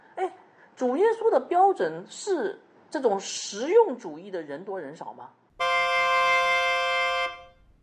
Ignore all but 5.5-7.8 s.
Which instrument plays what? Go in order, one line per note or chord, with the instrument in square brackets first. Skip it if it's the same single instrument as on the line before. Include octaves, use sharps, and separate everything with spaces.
[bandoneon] C5 F5 C6 D6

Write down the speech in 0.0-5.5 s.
哎，主耶稣的标准是这种实用主义的人多人少吗？